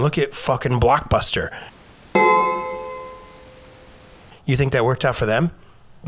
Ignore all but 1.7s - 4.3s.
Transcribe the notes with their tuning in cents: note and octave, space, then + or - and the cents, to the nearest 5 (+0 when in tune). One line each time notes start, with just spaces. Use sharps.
A4 -35 C5 -30